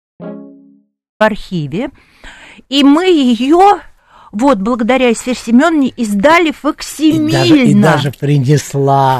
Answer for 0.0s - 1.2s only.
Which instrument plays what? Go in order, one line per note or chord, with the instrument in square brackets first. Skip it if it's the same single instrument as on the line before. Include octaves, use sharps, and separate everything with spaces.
[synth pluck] F3 G#3 C#4